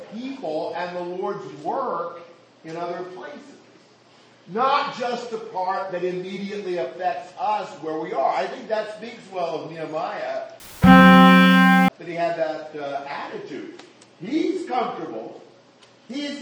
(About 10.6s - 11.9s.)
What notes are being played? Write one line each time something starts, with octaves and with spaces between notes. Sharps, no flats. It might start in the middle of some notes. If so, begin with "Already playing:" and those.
F#3 C4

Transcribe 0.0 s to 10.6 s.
people and the Lord's work in other places. Not just the part that immediately affects us where we are. I think that speaks well of Nehemiah